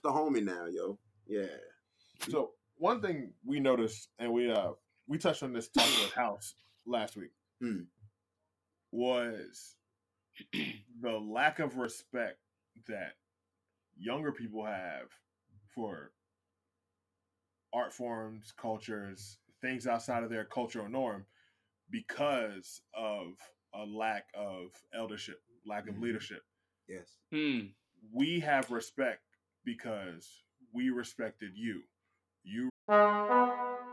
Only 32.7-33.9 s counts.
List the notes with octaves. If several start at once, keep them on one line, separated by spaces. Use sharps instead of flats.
G#3
B3